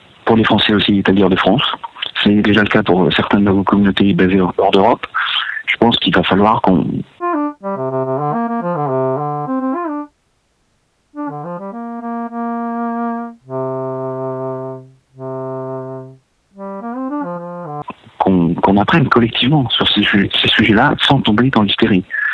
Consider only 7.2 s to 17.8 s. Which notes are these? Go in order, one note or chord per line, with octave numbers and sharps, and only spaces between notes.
F4
D4
G3
C3
C3
C3
D3
A#3
A#3
F3
D3
C3
D3
C4
C4
F4
D4
D4
D3
F3
G3
A#3
A#3
A#3
C3
C3
G3
A#3
C4
D4
F3
F3
D3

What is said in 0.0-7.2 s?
pour les Français aussi établir de France. C'est déjà le cas pour certaines de vos communautés basées hors d'Europe. Je pense qu'il va falloir qu'on